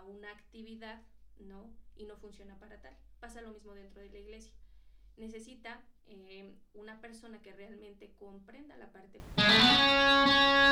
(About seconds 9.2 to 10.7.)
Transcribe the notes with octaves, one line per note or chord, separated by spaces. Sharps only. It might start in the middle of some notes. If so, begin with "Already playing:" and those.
G#3
A3
B3
C#4
C#4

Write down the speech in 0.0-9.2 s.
una actividad, ¿no? Y no funciona para tal. Pasa lo mismo dentro de la iglesia necesita eh, una persona que realmente comprenda la parte